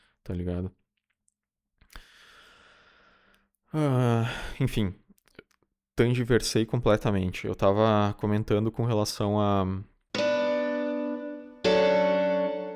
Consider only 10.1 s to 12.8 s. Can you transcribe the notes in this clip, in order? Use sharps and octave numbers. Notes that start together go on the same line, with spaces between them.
B3 D4
F#3 C#4 D4 F#4 A4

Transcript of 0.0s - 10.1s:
tá ligado? Uh, enfim, tangiversei completamente. Eu tava comentando com relação a,